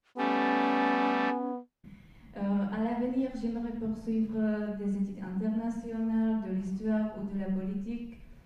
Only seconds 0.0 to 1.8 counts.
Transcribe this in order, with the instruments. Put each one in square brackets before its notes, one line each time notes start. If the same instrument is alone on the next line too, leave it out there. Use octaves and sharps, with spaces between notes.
[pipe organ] G3 A3 [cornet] B3 [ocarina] C#4 [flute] G#5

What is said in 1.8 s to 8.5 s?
Uh, à l'avenir, j'aimerais poursuivre des études internationales, de l'histoire ou de la politique.